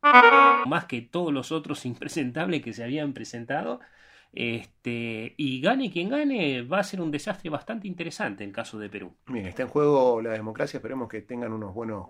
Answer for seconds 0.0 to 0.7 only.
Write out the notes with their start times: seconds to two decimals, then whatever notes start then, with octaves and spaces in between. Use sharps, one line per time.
0.05 D4
0.13 B3
0.22 A#4
0.31 C#4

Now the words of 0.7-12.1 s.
más que todos los otros impresentables que se habían presentado. Este, y gane quien gane, va a ser un desastre bastante interesante en el caso de Perú. Bien, está en juego la democracia, esperemos que tengan unos buenos